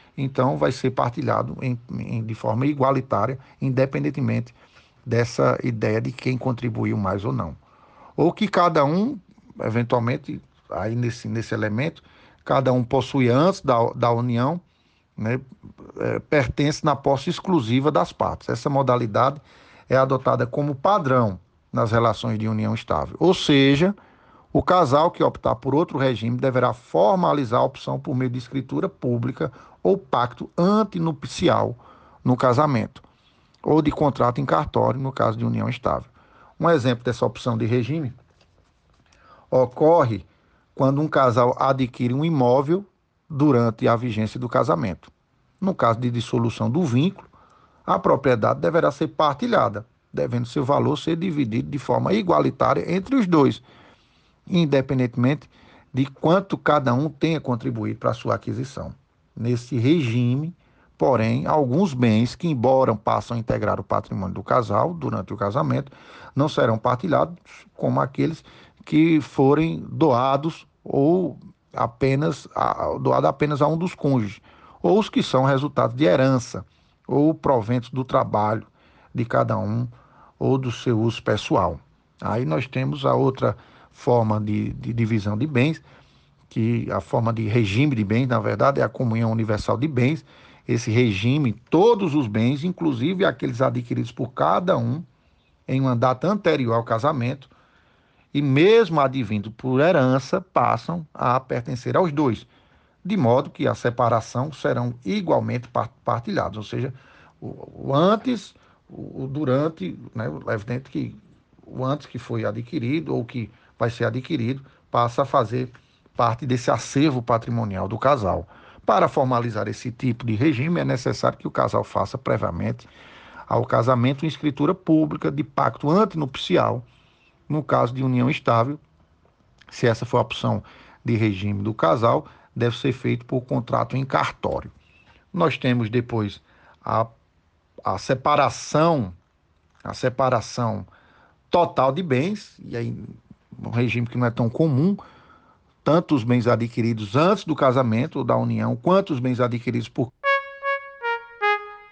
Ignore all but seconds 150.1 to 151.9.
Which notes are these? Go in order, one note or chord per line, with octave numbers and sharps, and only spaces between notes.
C#5
C#5
A#4
G#4